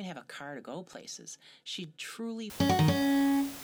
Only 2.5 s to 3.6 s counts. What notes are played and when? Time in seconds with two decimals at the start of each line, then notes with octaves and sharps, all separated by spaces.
2.60 C#4
2.69 F#4
2.79 D#3
2.88 C#4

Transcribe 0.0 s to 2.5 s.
have a car to go places. She truly